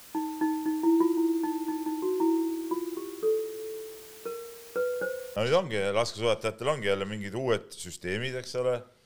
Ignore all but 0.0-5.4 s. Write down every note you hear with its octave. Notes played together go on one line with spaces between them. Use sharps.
D#4
D#4
D#4
E4
F4
E4
D#4
D#4
D#4
F#4
E4
F4
G4
A4
A#4
B4
C5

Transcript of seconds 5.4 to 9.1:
no nüüd ongi, laskesuusatajatel ongi jälle mingid uued süsteemid, eks ole,